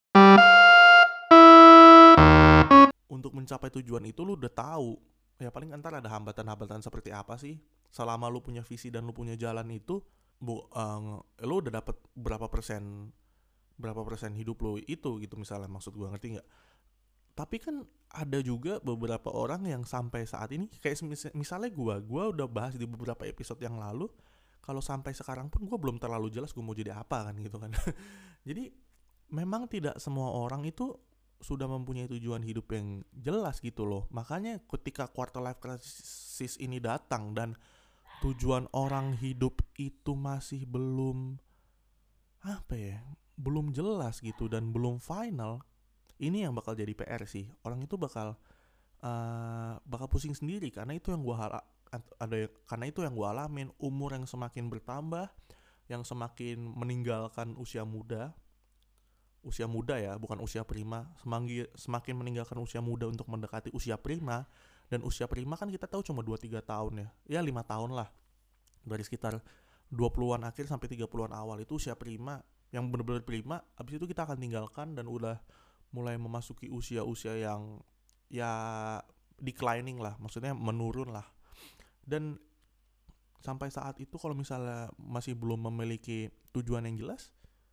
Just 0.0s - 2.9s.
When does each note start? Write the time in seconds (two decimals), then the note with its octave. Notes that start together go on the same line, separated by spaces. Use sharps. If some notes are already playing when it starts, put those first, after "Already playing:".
0.15 G3
0.38 F5
1.31 E4
2.17 D#2
2.71 C#4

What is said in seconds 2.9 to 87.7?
untuk mencapai tujuan itu lu udah tahu. Ya paling ntar ada hambatan-hambatan seperti apa sih? Selama lu punya visi dan lu punya jalan itu, bu, eh, lu udah dapat berapa persen berapa persen hidup lu itu gitu misalnya maksud gua ngerti nggak? Tapi kan ada juga beberapa orang yang sampai saat ini kayak semis- misalnya gua, gua udah bahas di beberapa episode yang lalu kalau sampai sekarang pun gua belum terlalu jelas gua mau jadi apa kan gitu kan. jadi memang tidak semua orang itu sudah mempunyai tujuan hidup yang jelas gitu loh. Makanya ketika quarter life crisis ini datang dan tujuan orang hidup itu masih belum apa ya? Belum jelas gitu dan belum final. Ini yang bakal jadi PR sih. Orang itu bakal uh, bakal pusing sendiri karena itu yang gue hal ada karena itu yang gue alamin. Umur yang semakin bertambah yang semakin meninggalkan usia muda usia muda ya bukan usia prima semakin semakin meninggalkan usia muda untuk mendekati usia prima dan usia prima kan kita tahu cuma 2-3 tahun ya. Ya lima tahun lah. Dari sekitar 20-an akhir sampai 30-an awal itu usia prima. Yang benar-benar prima habis itu kita akan tinggalkan dan udah mulai memasuki usia-usia yang ya declining lah. Maksudnya menurun lah. Dan sampai saat itu kalau misalnya masih belum memiliki tujuan yang jelas